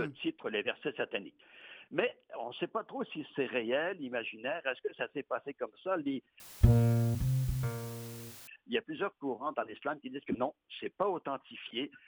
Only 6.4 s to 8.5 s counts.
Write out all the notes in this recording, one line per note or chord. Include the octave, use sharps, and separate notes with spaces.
A#2
C3
C3
A#2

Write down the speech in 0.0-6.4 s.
le titre Les versets sataniques. Mais on ne sait pas trop si c'est réel, imaginaire, est-ce que ça s'est passé comme ça? Il